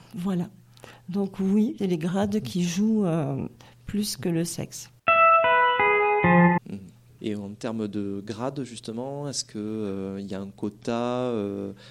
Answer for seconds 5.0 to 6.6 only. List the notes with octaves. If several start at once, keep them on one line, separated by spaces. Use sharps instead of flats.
E5
B4
G#4
F3